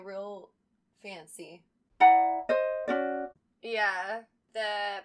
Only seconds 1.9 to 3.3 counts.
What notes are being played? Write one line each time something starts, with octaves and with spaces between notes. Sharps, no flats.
E4 D5 F#5 A#5
C5 D#5
C#4 F#4 D5